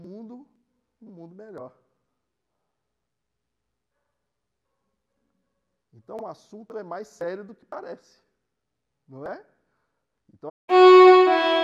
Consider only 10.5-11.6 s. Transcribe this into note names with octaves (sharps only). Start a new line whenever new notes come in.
F#4
E4